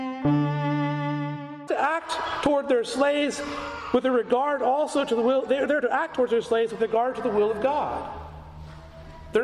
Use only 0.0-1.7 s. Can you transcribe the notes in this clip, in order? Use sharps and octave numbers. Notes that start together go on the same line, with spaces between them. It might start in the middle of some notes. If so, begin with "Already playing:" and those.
Already playing: C4
D3 D4